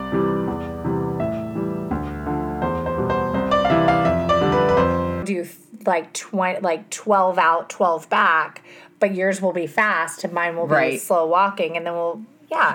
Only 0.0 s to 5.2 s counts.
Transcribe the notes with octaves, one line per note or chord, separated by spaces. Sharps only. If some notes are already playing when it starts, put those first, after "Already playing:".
Already playing: C2 D5
C3 E3 G3
E2
C3 E3 G3
A2 E5
E3 G3
D2
D3 F3
E2 C5
C5
B2 G3
C5
C2 C5
D5
F5
C3 E3 E5
F5
F2 E5
D5
D3 G3
B4
B4
F2 C5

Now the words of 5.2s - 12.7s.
do like twenty, like twelve out, twelve back. But yours will be fast, and mine will be Right. slow walking, and then we'll yeah.